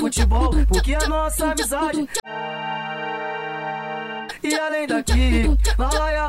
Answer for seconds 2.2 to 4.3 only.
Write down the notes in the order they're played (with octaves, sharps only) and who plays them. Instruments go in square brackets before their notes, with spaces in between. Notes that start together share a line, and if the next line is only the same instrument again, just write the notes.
[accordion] D#3 A3 G5 A#5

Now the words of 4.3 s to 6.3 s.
e além daqui. Lá, lá,